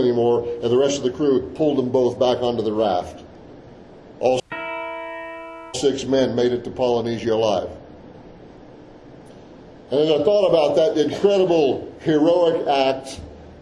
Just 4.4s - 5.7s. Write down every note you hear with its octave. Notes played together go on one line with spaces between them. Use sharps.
E4 A#4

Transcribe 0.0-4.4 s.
anymore, and the rest of the crew pulled them both back onto the raft. All